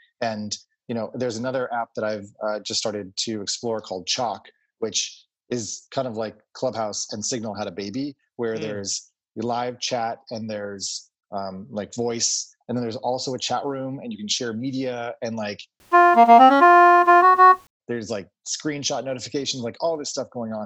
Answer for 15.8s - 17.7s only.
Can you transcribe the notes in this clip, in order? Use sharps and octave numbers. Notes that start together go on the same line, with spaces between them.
F4
A#3
A#3
C4
C#4
F4
F4
F#4
F#4